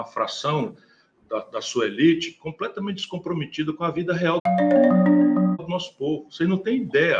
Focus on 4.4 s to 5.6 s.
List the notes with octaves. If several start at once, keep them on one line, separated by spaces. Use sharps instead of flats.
F#3 F5
D4 D5
B3 C#5
D5
F#3
D4
B3
F#3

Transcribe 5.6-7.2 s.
do nosso povo. Vocês não têm ideia